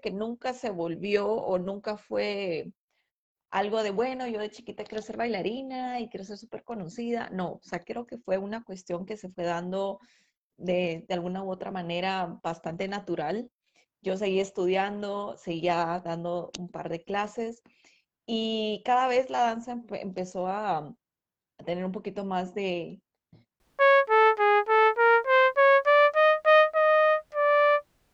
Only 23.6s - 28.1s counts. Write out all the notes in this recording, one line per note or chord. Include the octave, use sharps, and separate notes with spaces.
C#5
A4
G#4
A4
A#4
C5
C#5
D5
D#5
D#5
D#5
D5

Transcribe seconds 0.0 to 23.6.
que nunca se volvió o nunca fue algo de, bueno, yo de chiquita quiero ser bailarina y quiero ser súper conocida. No, o sea, creo que fue una cuestión que se fue dando de, de alguna u otra manera bastante natural. Yo seguí estudiando, seguía dando un par de clases y cada vez la danza empezó a, tener un poquito más de,